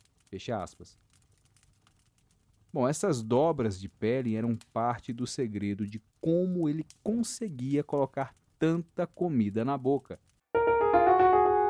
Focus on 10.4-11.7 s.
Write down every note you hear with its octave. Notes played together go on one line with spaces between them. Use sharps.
A#4
A#4
G#4
F4
F#4
F#4
G#4
G#4